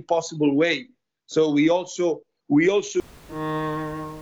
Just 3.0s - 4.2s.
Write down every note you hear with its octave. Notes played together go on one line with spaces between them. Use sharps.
D#3